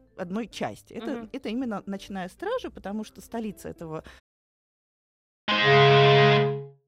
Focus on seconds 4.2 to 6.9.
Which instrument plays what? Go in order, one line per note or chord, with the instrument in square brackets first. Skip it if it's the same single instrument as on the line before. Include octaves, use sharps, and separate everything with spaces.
[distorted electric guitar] G#3 C5
[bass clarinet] C#3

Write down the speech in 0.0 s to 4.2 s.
одной части. Это, Мгм. это именно «Ночная стража», потому что столица этого